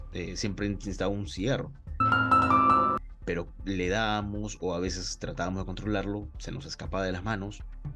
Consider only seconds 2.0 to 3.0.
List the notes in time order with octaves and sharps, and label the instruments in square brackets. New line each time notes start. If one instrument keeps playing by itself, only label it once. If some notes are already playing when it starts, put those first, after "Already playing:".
Already playing: [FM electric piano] A2 C4 [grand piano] E6
[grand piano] F6
E6
E6
D6
E6